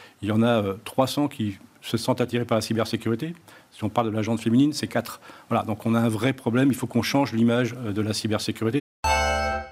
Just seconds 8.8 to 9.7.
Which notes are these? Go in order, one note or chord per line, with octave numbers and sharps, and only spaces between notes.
D2 C5 E5 F#5 G5 A5